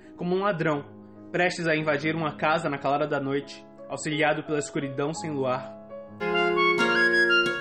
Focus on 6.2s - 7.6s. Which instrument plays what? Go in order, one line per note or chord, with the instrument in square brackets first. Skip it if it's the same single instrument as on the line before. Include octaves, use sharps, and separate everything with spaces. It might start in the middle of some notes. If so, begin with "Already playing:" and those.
Already playing: [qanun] F3 G#3 F4 G#4
[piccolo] F5
C#6
[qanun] A#3 F4 A#4 C#5 [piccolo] F6
[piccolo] F6
G#6
G#6
F6
[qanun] C#5